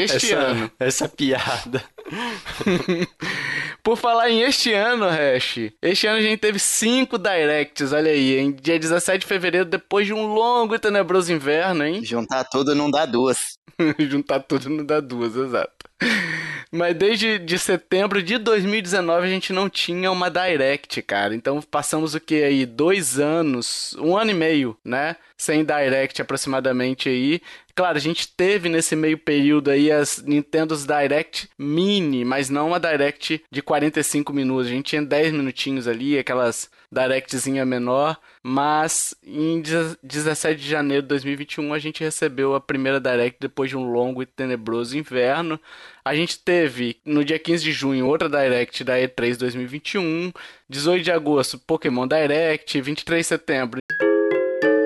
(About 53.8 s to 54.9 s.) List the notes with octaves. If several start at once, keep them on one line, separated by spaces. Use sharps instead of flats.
G#6
E4 G#4 C5
F#4 C5
D#4 A4 C#5 A6